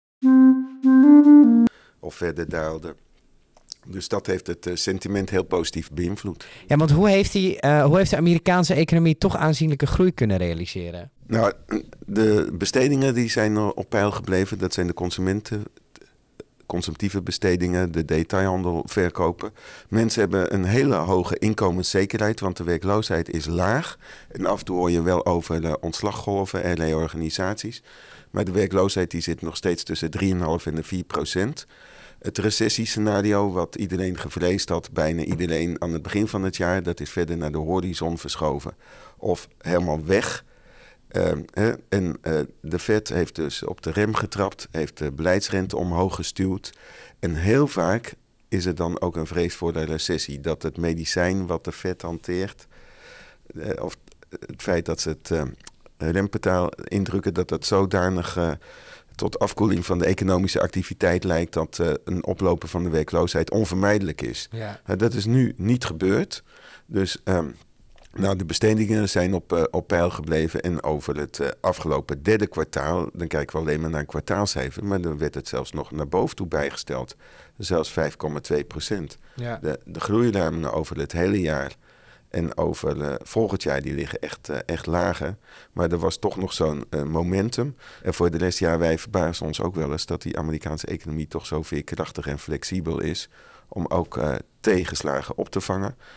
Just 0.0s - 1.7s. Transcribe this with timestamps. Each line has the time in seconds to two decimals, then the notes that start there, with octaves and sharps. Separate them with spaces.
0.23 C4
0.83 C4
1.03 D4
1.24 D4
1.44 A#3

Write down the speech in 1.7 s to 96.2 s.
of verder daalde. Dus dat heeft het sentiment heel positief beïnvloed. Ja, want hoe heeft, die, uh, hoe heeft de Amerikaanse economie toch aanzienlijke groei kunnen realiseren? Nou, de bestedingen die zijn op peil gebleven. Dat zijn de consumenten, consumptieve bestedingen, de detailhandel verkopen. Mensen hebben een hele hoge inkomenszekerheid, want de werkloosheid is laag. En af en toe hoor je wel over de ontslaggolven, allerlei organisaties. Maar de werkloosheid die zit nog steeds tussen 3,5 en de 4 procent. Het recessiescenario, wat iedereen gevreesd had, bijna iedereen aan het begin van het jaar, dat is verder naar de horizon verschoven. Of helemaal weg. Hè, en uh, de Fed heeft dus op de rem getrapt, heeft de beleidsrente omhoog gestuurd. En heel vaak is er dan ook een vrees voor de recessie. Dat het medicijn wat de Fed hanteert, uh, of het feit dat ze het rempetaal indrukken, dat dat zodanig tot afkoeling van de economische activiteit lijkt dat uh, een oplopen van de werkloosheid onvermijdelijk is. Ja. Uh, dat is nu niet gebeurd. Dus um, nou, de bestedingen zijn op, uh, op peil gebleven. En over het afgelopen derde kwartaal, dan kijken we alleen maar naar een kwartaalcijfer, maar dan werd het zelfs nog naar boven toe bijgesteld. Zelfs 5,2 procent. Ja. De, de groeiruimingen over het hele jaar en over uh, volgend jaar, die liggen echt, uh, echt lager. Maar er was toch nog zo'n uh, momentum. En voor de rest, ja, wij verbazen ons ook wel eens dat die Amerikaanse economie toch zo veerkrachtig en flexibel is. Om ook tegenslagen op te vangen.